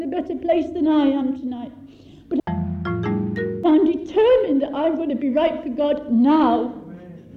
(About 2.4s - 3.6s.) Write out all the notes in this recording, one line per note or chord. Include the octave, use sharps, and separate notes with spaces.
F2 E3 F3 G3 A3
A2 F3 F4
G3 A3 D4 E4 G#4
F#4 A#4 A#6